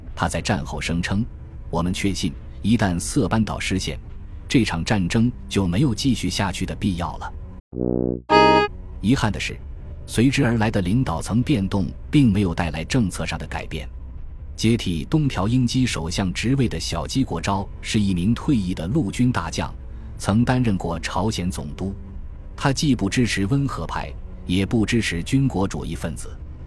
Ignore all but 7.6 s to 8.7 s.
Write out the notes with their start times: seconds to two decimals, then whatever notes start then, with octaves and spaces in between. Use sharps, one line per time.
7.75 B1
8.30 C2 D#4 G#4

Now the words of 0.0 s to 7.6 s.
他在战后声称：“我们确信，一旦色班岛失陷，这场战争就没有继续下去的必要了。”